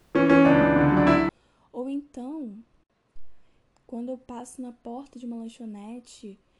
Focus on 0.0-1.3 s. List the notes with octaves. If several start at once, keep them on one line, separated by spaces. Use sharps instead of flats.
E3 C#4
E3 C#4
C#2 D4
C#2
D3
F#3
D4
E4